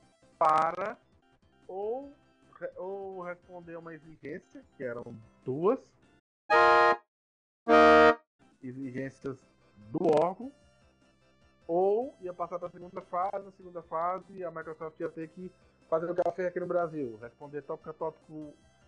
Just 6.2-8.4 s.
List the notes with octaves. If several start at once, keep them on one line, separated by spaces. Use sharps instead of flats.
F4 A#4 D#5 G#5
A#3 D#4 A#4 D#5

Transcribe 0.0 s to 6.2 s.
para ou, ou responder uma exigência, que eram duas